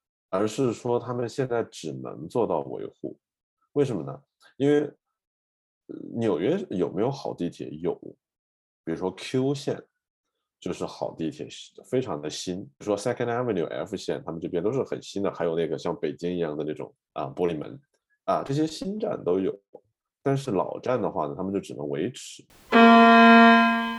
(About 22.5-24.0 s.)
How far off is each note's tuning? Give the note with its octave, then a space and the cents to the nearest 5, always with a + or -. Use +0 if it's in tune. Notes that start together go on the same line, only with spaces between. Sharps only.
A#3 -20 C6 -45